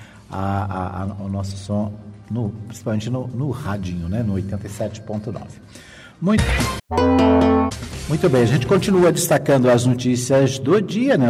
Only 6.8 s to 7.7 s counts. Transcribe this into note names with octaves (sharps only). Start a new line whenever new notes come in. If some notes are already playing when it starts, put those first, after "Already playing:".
E2
F2 B4
A3
A3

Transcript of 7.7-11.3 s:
muito bem, a gente continua destacando as notícias do dia, né?